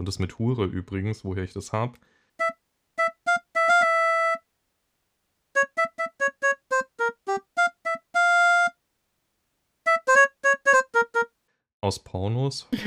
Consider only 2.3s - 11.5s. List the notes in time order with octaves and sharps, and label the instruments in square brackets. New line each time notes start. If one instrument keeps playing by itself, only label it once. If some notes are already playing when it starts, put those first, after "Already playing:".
[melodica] E5
E5
F5
E5
F5
E5
C#5
E5
E5
C#5
C#5
C5
A#4
G4
F5
E5
F5
E5
C5
C#5
C#5
C#5
C5
A#4
A#4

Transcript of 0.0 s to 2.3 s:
Und das mit Hure übrigens, woher ich das habe,